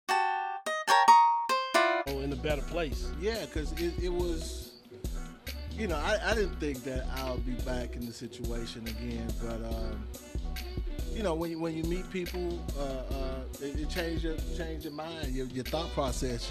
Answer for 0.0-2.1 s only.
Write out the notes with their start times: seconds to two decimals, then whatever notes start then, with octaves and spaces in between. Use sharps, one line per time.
0.09 F#4 G4 A5
0.66 D#5
0.88 A#4 C#5 G5 A5
1.08 A#5 C#6 D#6
1.49 C5
1.74 E4 F4 D5 F#5